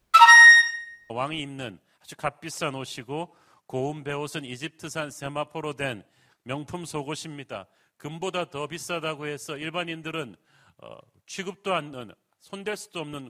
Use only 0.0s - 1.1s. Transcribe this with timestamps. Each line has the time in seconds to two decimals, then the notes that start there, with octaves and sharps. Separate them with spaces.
0.14 E6
0.20 A#5
0.27 A#6